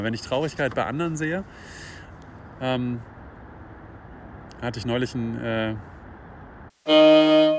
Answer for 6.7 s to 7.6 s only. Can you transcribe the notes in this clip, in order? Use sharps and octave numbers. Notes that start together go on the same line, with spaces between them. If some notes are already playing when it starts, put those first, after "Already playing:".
D#3 D#5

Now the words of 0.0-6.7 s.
Wenn ich Traurigkeit bei anderen sehe, ähm, hatte ich neulich ein äh,